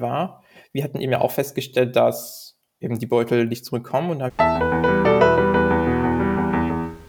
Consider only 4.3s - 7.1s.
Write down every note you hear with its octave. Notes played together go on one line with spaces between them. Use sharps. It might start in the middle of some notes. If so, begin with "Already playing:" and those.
E2 E5 A5
E2
B4
E2
G3 B4
B2 A4 D5
E2 B4 E5
G3 B4
E2 B4
E2
B2
E2
G3
E2
E2
E2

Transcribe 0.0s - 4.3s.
war, wir hatten eben ja auch festgestellt, dass eben die Beutel nicht zurückkommen und haben